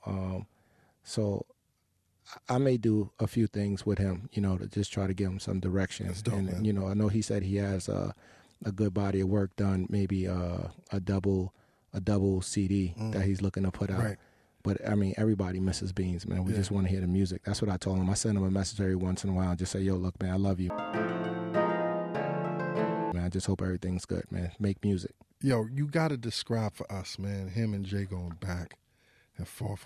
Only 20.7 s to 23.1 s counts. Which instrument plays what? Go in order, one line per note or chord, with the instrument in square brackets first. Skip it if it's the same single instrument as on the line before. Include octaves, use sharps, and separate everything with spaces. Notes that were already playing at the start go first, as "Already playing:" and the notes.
Already playing: [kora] A3 C4 D#4 C#5
F5
A2 F3 A3 C4 G5
F#5
F#5
F3 G#3 B3 D#4 D#5
F5
D3 F3 A3 C#4
E5
C5
E3 A3 D4